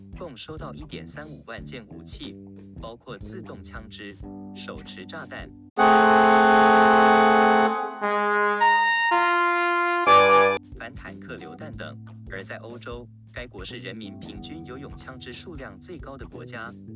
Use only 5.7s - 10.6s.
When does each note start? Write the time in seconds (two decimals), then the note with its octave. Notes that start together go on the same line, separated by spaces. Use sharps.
5.78 A3 C4 G#4 F#5
8.03 G#3
8.61 A#5
9.12 F4
10.07 G2 D5 G#5 D6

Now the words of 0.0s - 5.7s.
共收到一点三五万件武器，包括自动枪支、手持炸弹、